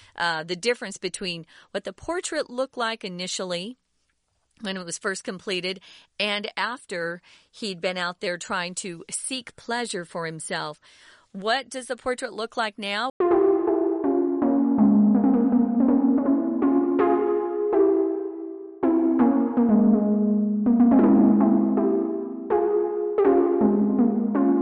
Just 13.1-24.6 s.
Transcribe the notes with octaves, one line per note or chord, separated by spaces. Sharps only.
F4
E4 G4
E4 G4
C#4 F4
A#3 C#4
G#3 C4
A#3
C4
A#3
A#3
C4
A#3 C#4
C#4
C4 E4
C#4 F4
F4 G#4
E4 G4
C4 E4
A#3 C#4
A#3
G#3
G#3
A#3
A#3
G#3 C4
E4
A#3 C#4
C4 E4
E4 G4
F4 G#4
G4
C#4 F4
G#3 C4
A#3
C#4 F4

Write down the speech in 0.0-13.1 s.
uh, the difference between what the portrait looked like initially when it was first completed and after he'd been out there trying to seek pleasure for himself. What does the portrait look like now?